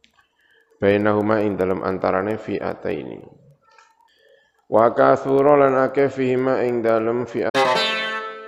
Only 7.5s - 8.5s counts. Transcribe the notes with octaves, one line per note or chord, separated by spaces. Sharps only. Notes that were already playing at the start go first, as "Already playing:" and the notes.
C3
B2
A3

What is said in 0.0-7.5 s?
Bainahuma ing dalam antarane ini. Wa kathura lan akeh fihima ing dalam